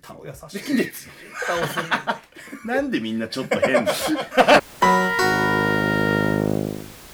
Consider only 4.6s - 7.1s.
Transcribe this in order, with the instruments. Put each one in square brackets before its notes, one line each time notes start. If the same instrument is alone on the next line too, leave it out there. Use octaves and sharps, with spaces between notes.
[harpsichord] F#3 [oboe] A#4 [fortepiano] B5
[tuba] G#1 [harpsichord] F#4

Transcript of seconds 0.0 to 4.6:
蓋を優しい蓋をする。なんでみんなちょっと変だ